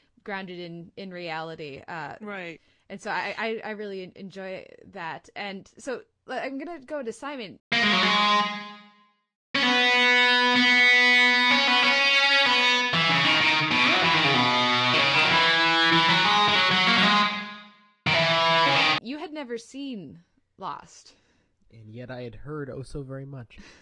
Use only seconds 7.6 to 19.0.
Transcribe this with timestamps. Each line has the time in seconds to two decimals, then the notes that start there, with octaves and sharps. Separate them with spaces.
7.73 A#3
7.83 G#3
7.93 F#3
8.03 G#3
9.55 C#4
9.63 B3
10.56 B3
11.51 C#4
11.68 B3
11.83 C#4
12.46 B3
12.93 E3
13.09 C#3
13.24 D#3
13.41 D#3
13.71 B2
13.92 F#3
14.03 E3
14.13 D#3
14.25 C#3
14.34 B2
14.93 D#3
14.98 C#3
15.14 D#3
15.24 F#3
15.30 E3
15.92 E3
16.08 F#3
16.24 G#3
16.48 G#3
16.55 F#3
16.71 F#3
16.87 A#3
16.98 F#3
17.03 G#3
18.07 D#3
18.13 E3
18.66 C#3
18.76 D#3